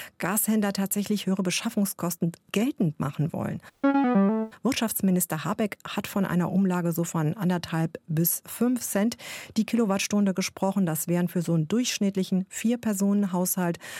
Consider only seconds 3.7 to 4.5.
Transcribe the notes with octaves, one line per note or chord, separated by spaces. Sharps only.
C#4
C#4
B3
G3
A3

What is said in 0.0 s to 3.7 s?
Gashändler tatsächlich höhere Beschaffungskosten geltend machen wollen.